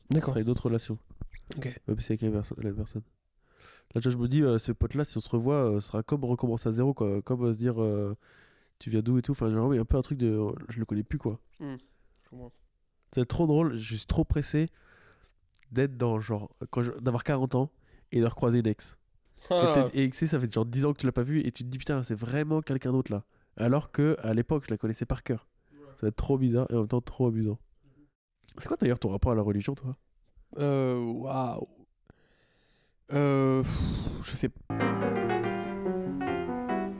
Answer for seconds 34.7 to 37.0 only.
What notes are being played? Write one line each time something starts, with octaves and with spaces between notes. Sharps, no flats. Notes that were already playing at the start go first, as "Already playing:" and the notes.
Already playing: A1
G3 A#3 C4
A#3 B3 C#4
F4 G4
A#2
F#4 G#4
G3 F4 G4
G3
F#3
C#3
F#4
F2 F4 G4
B3
G3 E4 F#4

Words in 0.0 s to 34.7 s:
Ce D'accord. sera une autre relation. Ok. Même si c'est avec les perso- la personne. Là, tu vois, je me dis, euh, ce pote-là, si on se revoit, euh, ce sera comme recommencer à zéro, quoi. Comme euh, se dire, euh, tu viens d'où et tout. Enfin, genre, il y a un peu un truc de. Je le connais plus, quoi. Je comprends. C'est trop drôle, je suis trop pressé d'être dans genre d'avoir 40 ans et de recroiser une ex. Ah. Et tu sais, ça fait genre 10 ans que tu l'as pas vu et tu te dis putain, c'est vraiment quelqu'un d'autre là. Alors que à l'époque, je la connaissais par cœur. Ça va être trop bizarre et en même temps trop amusant. C'est quoi d'ailleurs ton rapport à la religion, toi? Euh, Waouh. Euh, pff, je sais